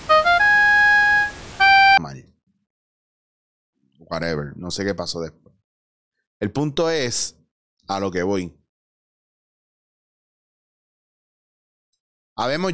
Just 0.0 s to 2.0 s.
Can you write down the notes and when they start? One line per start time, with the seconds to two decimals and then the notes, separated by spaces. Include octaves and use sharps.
0.09 D#5
0.25 F5
0.40 G#5
1.61 G5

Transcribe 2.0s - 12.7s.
mal. Whatever, no sé qué pasó después. El punto es a lo que voy. Habemos